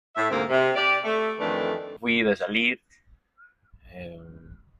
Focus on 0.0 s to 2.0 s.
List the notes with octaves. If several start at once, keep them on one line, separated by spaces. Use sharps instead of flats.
A2 E5
D2 G#2 C3 A#3 C4
C3
G4 D5
A3
F2 D#3 E3 A3 D4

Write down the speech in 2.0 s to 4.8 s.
fui de salir. eh,